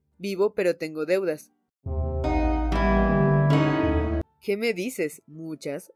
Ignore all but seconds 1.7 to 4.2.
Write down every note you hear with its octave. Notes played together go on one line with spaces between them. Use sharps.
D#2 C3
A1 D#4 F5 F#5
E3 G3 A#3 B3 E4 G4
D3
C#4 D#4 E4 A4 F#5
D#2 A2